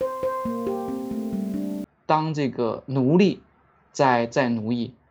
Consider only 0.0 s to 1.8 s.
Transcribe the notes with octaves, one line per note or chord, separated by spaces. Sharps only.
C5
C5
A#3
G4
C4
A3
G3
D4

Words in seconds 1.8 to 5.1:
当这个奴隶，在在奴役。